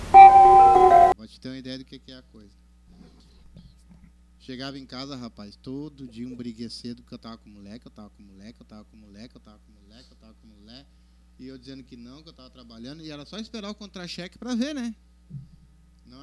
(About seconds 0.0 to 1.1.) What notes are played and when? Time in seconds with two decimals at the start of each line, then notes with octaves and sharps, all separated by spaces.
0.14 F#4 G5
0.29 C#5
0.45 F#4
0.59 A#4
0.75 F#4 F#5
0.91 C#5 F5